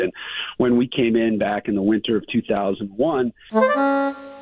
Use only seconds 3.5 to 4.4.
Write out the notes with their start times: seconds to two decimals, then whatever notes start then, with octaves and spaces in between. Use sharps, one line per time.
3.54 A3
3.61 C5
3.68 D5
3.76 C#4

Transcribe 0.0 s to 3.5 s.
And when we came in back in the winter of 2001,